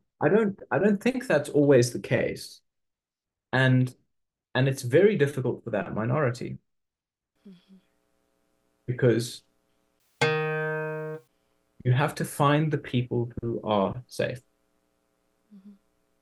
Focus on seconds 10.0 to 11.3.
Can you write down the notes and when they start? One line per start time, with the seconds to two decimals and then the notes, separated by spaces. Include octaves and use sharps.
10.21 D#3